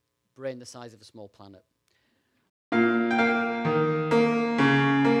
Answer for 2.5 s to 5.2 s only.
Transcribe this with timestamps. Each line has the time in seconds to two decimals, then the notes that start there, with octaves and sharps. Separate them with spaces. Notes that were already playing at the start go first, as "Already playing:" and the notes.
2.72 A#2 F5
3.11 G5
3.18 A#3 F5
3.65 D#3
4.11 A#3
4.58 C#3
5.05 A#3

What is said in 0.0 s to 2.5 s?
brain the size of a small planet.